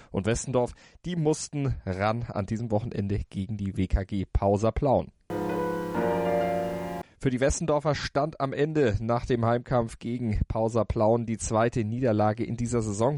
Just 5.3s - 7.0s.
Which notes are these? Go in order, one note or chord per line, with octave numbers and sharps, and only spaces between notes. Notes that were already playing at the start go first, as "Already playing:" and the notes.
Already playing: G#2 F3 B4
B4
F#2 F3 A#4 D5
A#4 D5
D5 F5
D5 F5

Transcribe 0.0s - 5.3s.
Und Westendorf, die mussten ran an diesem Wochenende gegen die WKG Pausa Plauen.